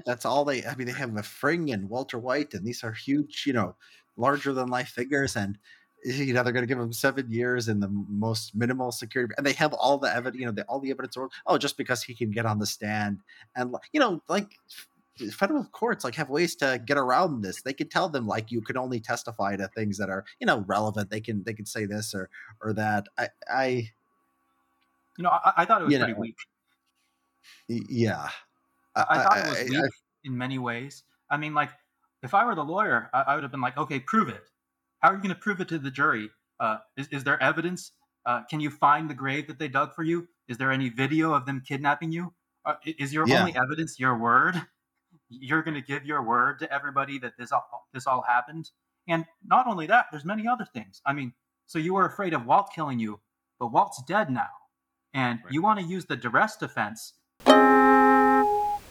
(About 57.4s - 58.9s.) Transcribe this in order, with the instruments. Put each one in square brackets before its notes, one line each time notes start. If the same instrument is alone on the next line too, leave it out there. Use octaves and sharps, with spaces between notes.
[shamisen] F3 C#4 D#5 [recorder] C4 [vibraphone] G#4 [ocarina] G#5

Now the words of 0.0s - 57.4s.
That's all they. I mean, they have the Fring and Walter White, and these are huge, you know, larger than life figures, and you know they're going to give him seven years in the most minimal security, and they have all the evidence, you know, the, all the evidence. Oh, just because he can get on the stand, and you know, like federal courts like have ways to get around this they can tell them like you can only testify to things that are you know relevant they can they can say this or or that i i You know, I, I thought it was pretty know, weak. yeah I, I thought it was weak in many ways. I mean, like, if I were the lawyer, I, I would have been like, okay, prove it. How are you going to prove it to the jury? Uh, is, is there evidence? Uh, can you find the grave that they dug for you? Is there any video of them kidnapping you? Uh, is your Yeah. only evidence your word? You're going to give your word to everybody that this all, this all happened. And not only that, there's many other things. I mean, so you were afraid of Walt killing you, but Walt's dead now. and Right. you want to use the duress defense,